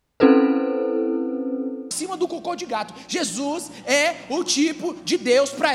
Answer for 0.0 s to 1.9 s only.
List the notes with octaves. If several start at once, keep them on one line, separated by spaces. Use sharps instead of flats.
C4 C#4 E4 A4 B4 C5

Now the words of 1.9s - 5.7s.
cima do cocô de gato. Jesus é o tipo de Deus para